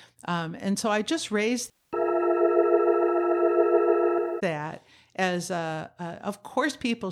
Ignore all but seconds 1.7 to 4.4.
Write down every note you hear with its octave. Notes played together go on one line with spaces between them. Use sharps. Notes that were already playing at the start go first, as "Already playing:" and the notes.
F4 G#4 A#4 E5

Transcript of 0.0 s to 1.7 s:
Um, and so I just raised